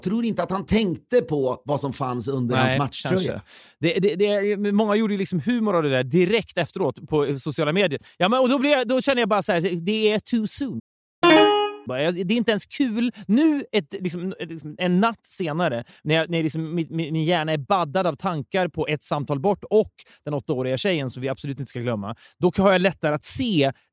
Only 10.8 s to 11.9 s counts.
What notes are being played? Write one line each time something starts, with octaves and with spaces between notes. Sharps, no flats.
F4
D#4
G#4